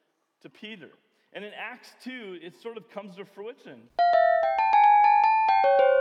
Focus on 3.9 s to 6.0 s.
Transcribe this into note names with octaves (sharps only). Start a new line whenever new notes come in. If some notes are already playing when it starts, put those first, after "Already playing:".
F5
E5
G5
A5
G#5
G#5
A5
A5
G5
C#5
C5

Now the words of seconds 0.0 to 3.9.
to Peter. And in Acts 2, it sort of comes to fruition.